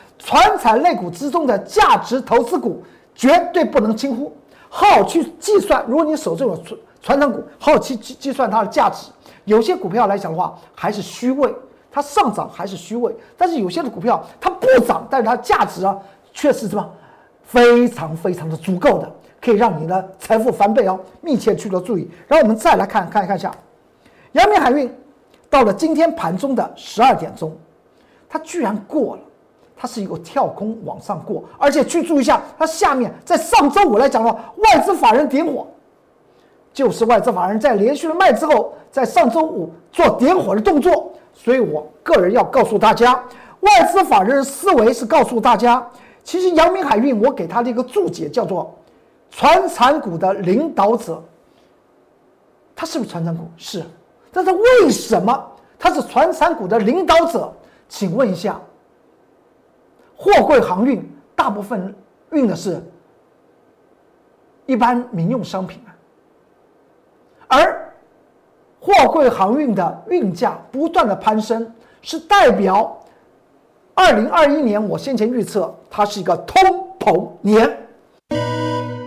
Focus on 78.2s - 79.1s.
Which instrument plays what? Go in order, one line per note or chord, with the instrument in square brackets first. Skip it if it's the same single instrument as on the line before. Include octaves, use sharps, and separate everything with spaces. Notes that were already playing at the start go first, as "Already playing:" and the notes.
[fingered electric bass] A#2 B3 [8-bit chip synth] D#4 B5 [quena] B4 [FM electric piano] D5